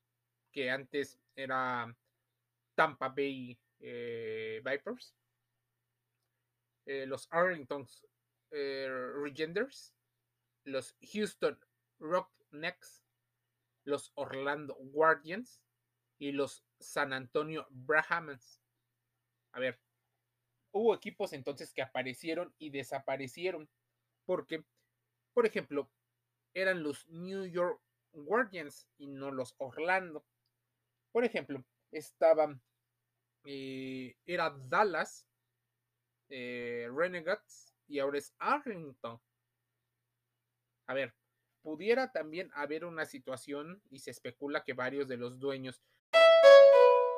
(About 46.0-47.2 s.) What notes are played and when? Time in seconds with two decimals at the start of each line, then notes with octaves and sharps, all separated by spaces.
46.13 E5
46.43 C#5
46.73 B4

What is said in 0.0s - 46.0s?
que antes era Tampa Bay eh, Vipers, eh, los Arlington eh, Regenders, los Houston Rocknecks, los Orlando Guardians y los San Antonio Brahmans. A ver, hubo equipos entonces que aparecieron y desaparecieron porque, por ejemplo, eran los New York Guardians y no los Orlando. Por ejemplo, estaba, eh, era Dallas, eh, Renegades y ahora es Arlington. A ver, pudiera también haber una situación y se especula que varios de los dueños